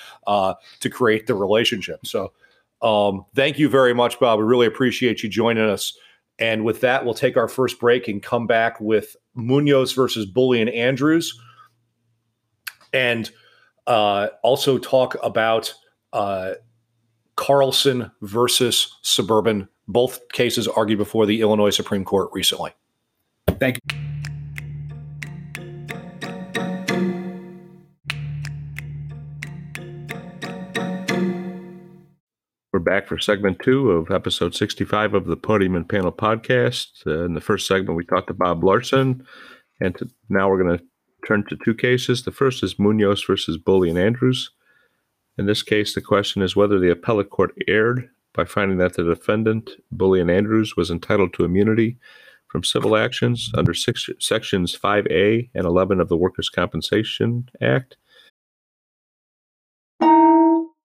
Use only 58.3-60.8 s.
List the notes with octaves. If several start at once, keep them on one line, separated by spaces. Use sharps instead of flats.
D#4 E4 A#5